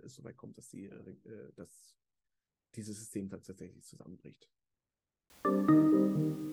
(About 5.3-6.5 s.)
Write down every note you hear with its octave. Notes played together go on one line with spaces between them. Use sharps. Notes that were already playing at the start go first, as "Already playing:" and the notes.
G3 C4 D4
D#3 D#4
G3 C4
D#3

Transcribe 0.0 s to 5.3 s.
es soweit kommt, dass, die, äh, äh dass dieses System tatsächlich zusammenbricht.